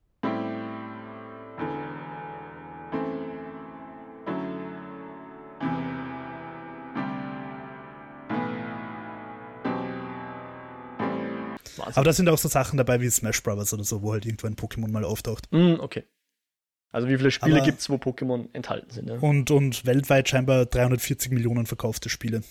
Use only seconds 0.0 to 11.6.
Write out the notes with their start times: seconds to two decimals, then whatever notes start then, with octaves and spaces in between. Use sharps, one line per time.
0.23 A2 G3 C4 E4 G4
1.58 E1 E2 D3
2.92 F#2 E3 A3 C4
4.26 F#2 D3 F#3 A3 E4
5.60 E1 E2 C3 E3
6.95 D2 C3 G3 D4 G4
8.30 B1 A2 E3 B3
9.65 E2 B2 F#3 C4 G4
10.99 A1 A2 E3 G3 C4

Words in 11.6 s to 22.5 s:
Wahnsinn. Aber da sind auch so Sachen dabei wie Smash Brothers oder so, wo halt irgendwo ein Pokémon mal auftaucht. Mm, okay. Also wie viele Spiele gibt es, wo Pokémon enthalten sind? Ja? Und, und weltweit scheinbar 340 Millionen verkaufte Spiele.